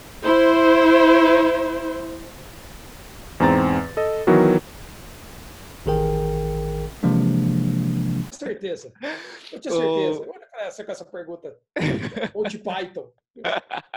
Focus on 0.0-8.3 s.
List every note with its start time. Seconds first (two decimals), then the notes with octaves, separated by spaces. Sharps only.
0.22 E4 C5
3.40 E2 G#2 C4 A#5 A6
3.97 A4 D#5
4.27 D#3 E3 F#3 B3 F#4 A#4
5.86 A1 D#3 G#4 A#4 G5
7.03 C3 E3 F3 G#3 A#3 D4